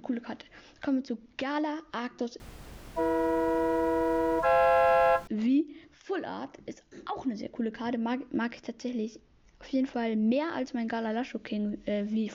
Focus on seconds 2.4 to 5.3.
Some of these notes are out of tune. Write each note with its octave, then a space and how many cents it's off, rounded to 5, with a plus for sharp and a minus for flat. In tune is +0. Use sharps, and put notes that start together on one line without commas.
E4 +0 B4 -40
C5 +0 E5 +45 G#5 +0